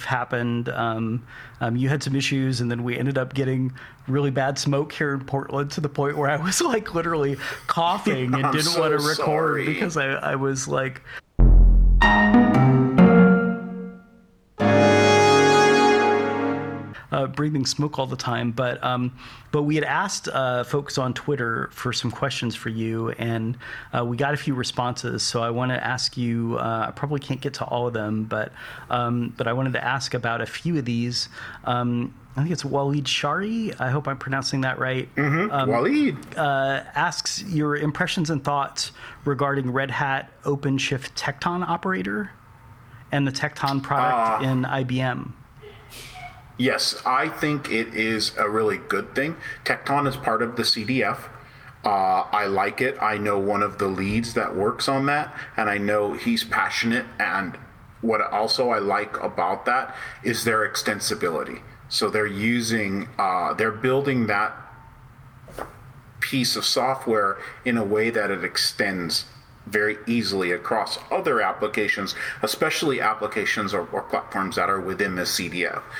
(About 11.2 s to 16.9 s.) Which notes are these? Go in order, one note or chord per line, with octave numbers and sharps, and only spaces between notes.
F1
G#2 A#5
B3
C3
F#3 A#3
G#2 D3 A#3 C#4 F#4 G#4 D5 F5